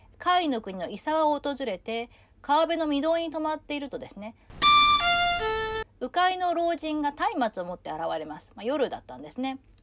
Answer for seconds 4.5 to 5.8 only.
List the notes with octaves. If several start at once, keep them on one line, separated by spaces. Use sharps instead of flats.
D6
F5
A4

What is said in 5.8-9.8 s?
鵜飼の老人が松明を持って現れます。まあ、夜だったんですね。